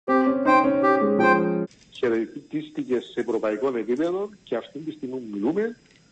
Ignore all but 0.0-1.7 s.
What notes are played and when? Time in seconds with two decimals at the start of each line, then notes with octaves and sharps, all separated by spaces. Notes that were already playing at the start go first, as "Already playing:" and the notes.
0.08 C4 G4
0.26 C#4
0.45 D#4 C5 G5
0.64 C#4
0.83 G4
1.01 G#3
1.19 F3 C5 G5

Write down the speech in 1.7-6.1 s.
χαιρετίστηκε σε ευρωπαϊκό επίπεδο και αυτή τη στιγμή μιλούμε